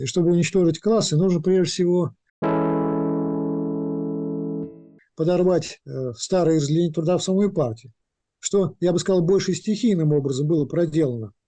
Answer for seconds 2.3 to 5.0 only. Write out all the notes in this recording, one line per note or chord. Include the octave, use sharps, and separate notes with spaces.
E3 G#3 C#4 E4 A4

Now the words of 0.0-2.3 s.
И чтобы уничтожить классы, нужно прежде всего